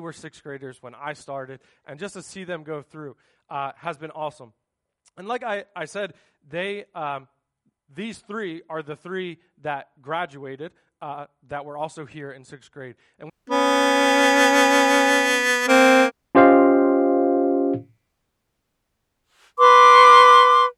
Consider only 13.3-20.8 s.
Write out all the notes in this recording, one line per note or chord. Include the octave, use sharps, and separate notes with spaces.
B3 C#4
A#3 C4
C#4 F4 G4 C5 D#5 F5
B4 C6 D6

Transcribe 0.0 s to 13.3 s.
were sixth graders when I started, and just to see them go through uh, has been awesome. And like I, I said, they um, these three are the three that graduated uh, that were also here in sixth grade. And